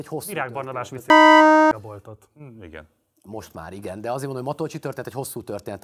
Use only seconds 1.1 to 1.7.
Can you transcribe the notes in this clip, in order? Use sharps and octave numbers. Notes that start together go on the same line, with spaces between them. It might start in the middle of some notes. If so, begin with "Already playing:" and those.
Already playing: D#4 B5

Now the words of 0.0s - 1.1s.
egy hosszú Virág Barnabás viszi